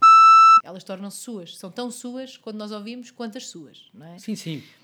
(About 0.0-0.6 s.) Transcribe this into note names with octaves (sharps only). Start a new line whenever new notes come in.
E6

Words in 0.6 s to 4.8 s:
Elas tornam-se suas, são tão suas quando nós ouvimos quanto as suas. Não é? Sim, sim.